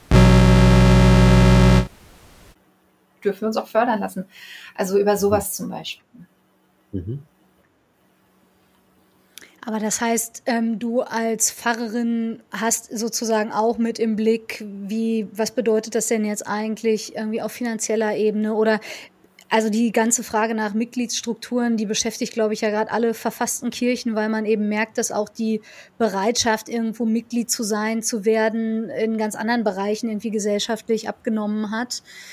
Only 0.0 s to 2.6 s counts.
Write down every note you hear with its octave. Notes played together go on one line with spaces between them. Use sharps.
A1 B2 F#3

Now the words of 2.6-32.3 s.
dürfen wir uns auch fördern lassen. Also über sowas zum Beispiel. Mhm. Aber das heißt, ähm, du als Pfarrerin hast sozusagen auch mit im Blick, wie, was bedeutet das denn jetzt eigentlich irgendwie auf finanzieller Ebene oder also die ganze Frage nach Mitgliedsstrukturen, die beschäftigt, glaube ich, ja gerade alle verfassten Kirchen, weil man eben merkt, dass auch die Bereitschaft, irgendwo Mitglied zu sein, zu werden, in ganz anderen Bereichen irgendwie gesellschaftlich abgenommen hat.